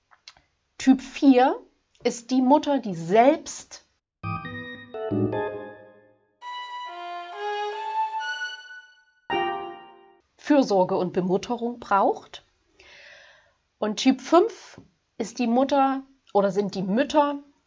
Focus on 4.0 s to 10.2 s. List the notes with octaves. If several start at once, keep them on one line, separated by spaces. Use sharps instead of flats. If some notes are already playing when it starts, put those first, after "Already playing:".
G#2 E3 G5 D6 D#6
B3 A#6
A4 E5 F#5
A2 G3 G#3 D4 D#4 F#4
G#4 C5 D#5 G#5 A5
B5
F4
G#4
A5
F#6
F4 G4 G5 A#5